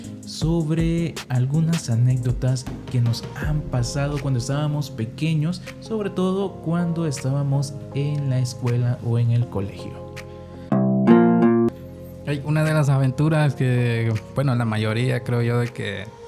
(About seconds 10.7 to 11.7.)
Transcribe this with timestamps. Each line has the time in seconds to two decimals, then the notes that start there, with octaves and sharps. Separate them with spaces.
10.72 C2
11.07 A#2 F3 A#3
11.42 A#2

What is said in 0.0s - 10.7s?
sobre algunas anécdotas que nos han pasado cuando estábamos pequeños, sobre todo cuando estábamos en la escuela o en el colegio.